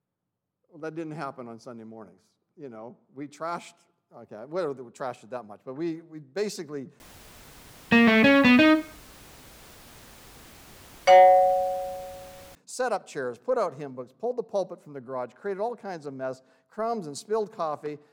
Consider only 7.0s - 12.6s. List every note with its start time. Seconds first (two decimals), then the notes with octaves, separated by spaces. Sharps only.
7.92 A#3
8.07 A3
8.24 C#4
8.45 B3
8.59 D#4
11.07 C#5 F#5